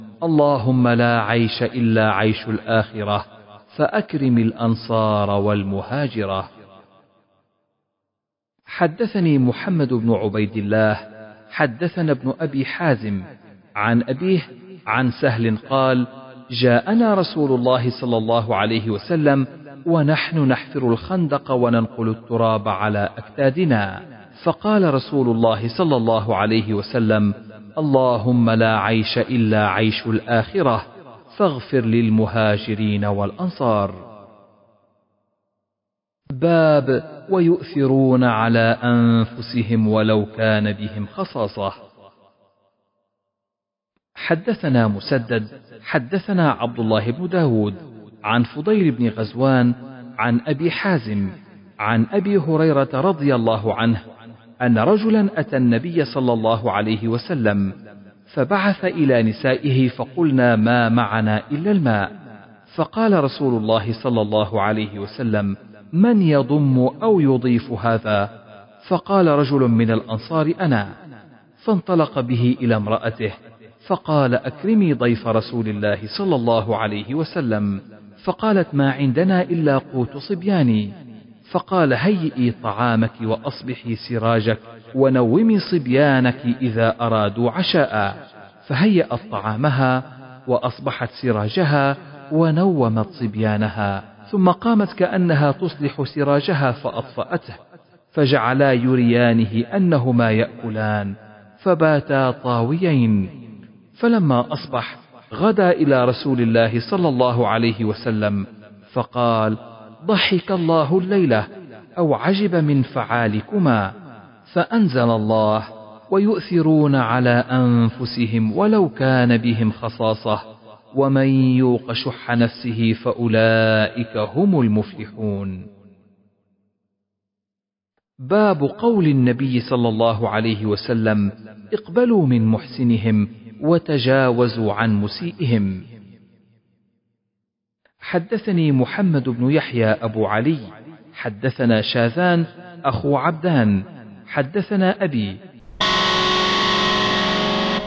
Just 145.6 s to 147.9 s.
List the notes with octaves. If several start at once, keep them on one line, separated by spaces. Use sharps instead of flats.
F#3 G#3